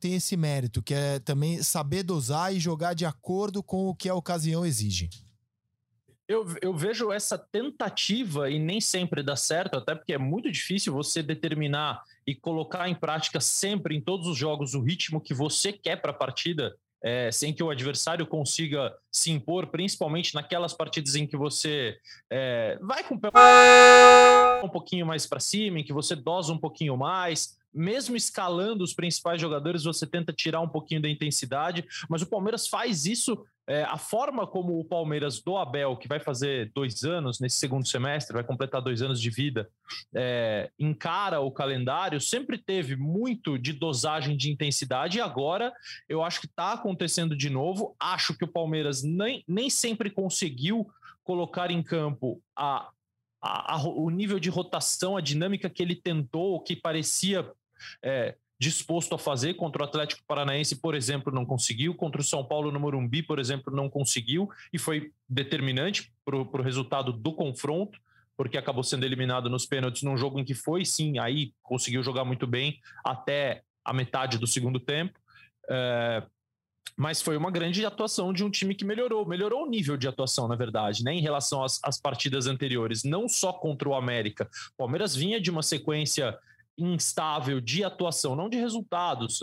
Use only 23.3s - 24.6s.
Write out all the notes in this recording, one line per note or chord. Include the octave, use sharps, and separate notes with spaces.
B3 G#4 D#6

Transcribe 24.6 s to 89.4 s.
um pouquinho mais para cima, em que você dosa um pouquinho mais, mesmo escalando os principais jogadores, você tenta tirar um pouquinho da intensidade, mas o Palmeiras faz isso é, a forma como o Palmeiras do Abel, que vai fazer dois anos nesse segundo semestre, vai completar dois anos de vida, é, encara o calendário, sempre teve muito de dosagem de intensidade e agora eu acho que está acontecendo de novo. Acho que o Palmeiras nem, nem sempre conseguiu colocar em campo a, a, a, o nível de rotação, a dinâmica que ele tentou, que parecia. É, disposto a fazer contra o Atlético Paranaense, por exemplo, não conseguiu, contra o São Paulo no Morumbi, por exemplo, não conseguiu, e foi determinante para o resultado do confronto, porque acabou sendo eliminado nos pênaltis num jogo em que foi, sim, aí conseguiu jogar muito bem até a metade do segundo tempo. É, mas foi uma grande atuação de um time que melhorou, melhorou o nível de atuação, na verdade, né, em relação às, às partidas anteriores, não só contra o América. O Palmeiras vinha de uma sequência instável de atuação, não de resultados,